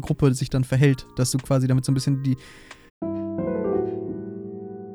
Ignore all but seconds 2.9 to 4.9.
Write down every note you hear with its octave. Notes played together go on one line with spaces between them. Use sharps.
G2 E4
F#3 A3 B4 C5
A4
G4
A2 F#4
G3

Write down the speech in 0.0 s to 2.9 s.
Gruppe sich dann verhält. Dass du quasi damit so ein bisschen die,